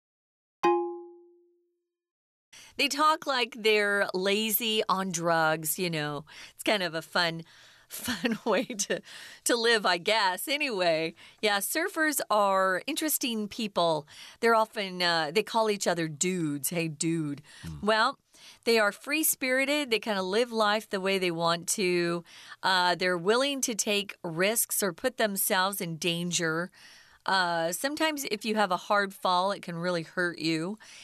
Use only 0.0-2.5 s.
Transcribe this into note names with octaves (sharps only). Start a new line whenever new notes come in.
F4 G#5 C6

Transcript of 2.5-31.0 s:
They talk like they're lazy on drugs, you know. It's kind of a fun fun way to to live, I guess. Anyway, yeah, surfers are interesting people. They're often uh, they call each other dudes. Hey, dude. Mm. Well. They are free spirited. They kind of live life the way they want to. Uh, they're willing to take risks or put themselves in danger. Uh, sometimes, if you have a hard fall, it can really hurt you.